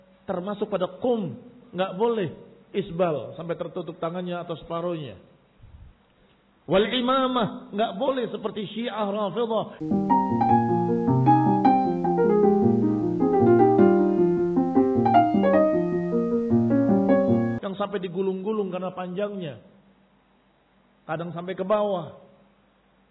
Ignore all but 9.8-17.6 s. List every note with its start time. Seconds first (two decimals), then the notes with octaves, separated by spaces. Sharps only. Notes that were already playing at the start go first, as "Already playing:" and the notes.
Already playing: D#3
9.91 G3
10.10 C4 A#5
10.29 A#2
10.41 G5
10.49 A#2 G#5
10.69 F3
10.88 A#3
11.07 C3
11.26 D#4 G#5
11.46 G3
11.65 C4 G5
11.85 F3
12.04 F3 G5
12.17 A#4
12.24 G#3
12.29 G#4
12.43 G#3 G4
12.62 A#2
12.82 D#4
13.01 F3
13.20 C4 G#4
13.33 G4
13.40 A#2
13.46 F4
13.59 D#4 G4
13.78 G3 F4
13.99 D#4
14.18 F3
14.37 F3
14.56 C4
14.75 C4 G4
14.95 A#2
15.05 G5
15.14 D#4 F5
15.34 G3
15.43 C#5
15.53 D#4 D#5
15.73 F3
15.92 F3
16.12 A#3
16.31 A#3
16.50 A#2
16.70 C#4
16.89 G3
17.09 C4 C#5
17.27 A#2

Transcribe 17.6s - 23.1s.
Yang sampai digulung-gulung karena panjangnya. Kadang sampai ke bawah.